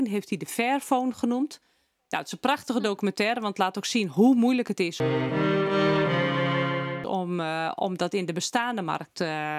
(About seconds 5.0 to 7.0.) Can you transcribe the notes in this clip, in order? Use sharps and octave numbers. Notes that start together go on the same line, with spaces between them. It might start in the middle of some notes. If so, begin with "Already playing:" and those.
Already playing: C3 D#3
D#3 G3
D#3 G3
C#3 F3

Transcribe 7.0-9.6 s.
om, eh, om dat in de bestaande markt